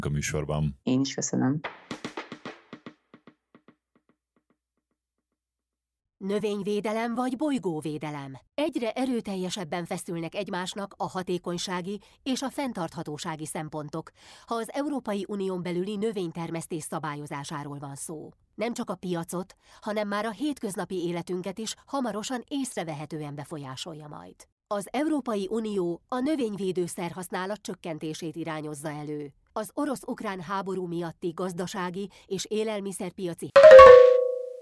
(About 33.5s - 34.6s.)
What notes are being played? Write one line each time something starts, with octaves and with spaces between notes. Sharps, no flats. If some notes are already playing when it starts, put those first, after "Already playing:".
C#5
D#5
C5
C#6
B4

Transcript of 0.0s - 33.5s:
a műsorban. Én is köszönöm. Növényvédelem vagy bolygóvédelem. Egyre erőteljesebben feszülnek egymásnak a hatékonysági és a fenntarthatósági szempontok, ha az Európai Unión belüli növénytermesztés szabályozásáról van szó. Nem csak a piacot, hanem már a hétköznapi életünket is hamarosan észrevehetően befolyásolja majd. Az Európai Unió a növényvédőszer használat csökkentését irányozza elő. Az orosz-ukrán háború miatti gazdasági és élelmiszerpiaci